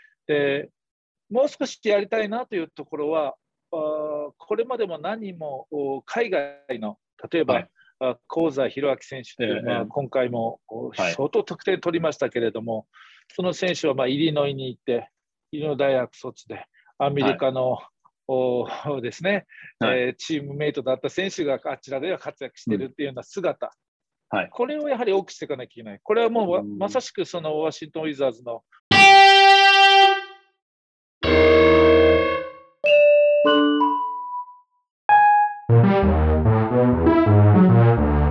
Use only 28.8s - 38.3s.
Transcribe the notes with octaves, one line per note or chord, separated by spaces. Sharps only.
G4
E2 D#3 D#4 E4 C5 C#5
D5 E7 F7
D4 A4 C6 D6 F#6 F#7
B5
G#5
A#2
G3
D#2
A2
B2
E2
E4
G#2
F#3
A#2
D2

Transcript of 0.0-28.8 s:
でもう少しやりたいなというところは、あこれまでも何人も海外の例えば、はい香西宏明選手という、まあ、今回も相当得点取りましたけれども、はい、その選手はまあイリノイに行って、イリノイ大学卒で、アメリカの、はい。おですね、はい、えー、チームメイトだった選手があちらでは活躍しているっていうような姿、うん。はい、これをやはり多くしていかなきゃいけない。これはもう、うん、まさしくそのワシントン・ウィザーズの、